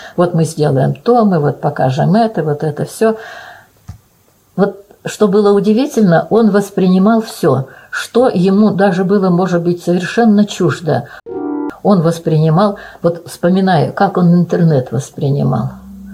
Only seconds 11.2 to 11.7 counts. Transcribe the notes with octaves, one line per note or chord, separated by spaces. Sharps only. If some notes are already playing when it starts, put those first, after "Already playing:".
D4 E4 F#4 G4 A#4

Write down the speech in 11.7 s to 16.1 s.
Он воспринимал, вот вспоминая, как он интернет воспринимал.